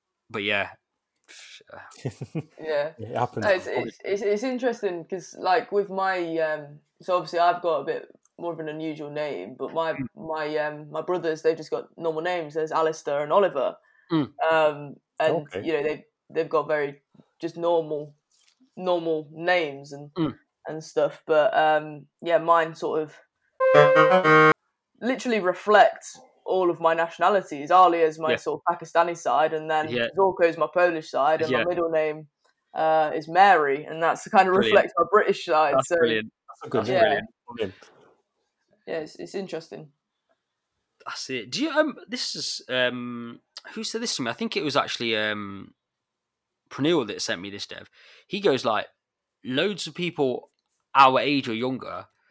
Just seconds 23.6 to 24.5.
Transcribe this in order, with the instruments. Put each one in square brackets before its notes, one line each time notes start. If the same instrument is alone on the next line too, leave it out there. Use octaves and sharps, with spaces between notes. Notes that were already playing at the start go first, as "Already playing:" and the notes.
Already playing: [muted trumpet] C5
[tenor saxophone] D3
D#3
F#3
D#3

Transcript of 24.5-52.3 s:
literally reflects all of my nationalities Ali is my Yeah. sort of Pakistani side and then Yeah. Zorko is my Polish side and Yeah. my middle name uh, is Mary, and that's kind of Brilliant. reflects my British side. that's so brilliant. That's good yeah. brilliant. Brilliant. yeah, it's, it's interesting. That's it. Do you um this is um who said this to me? I think it was actually um Pranil that sent me this dev. He goes like loads of people our age or younger,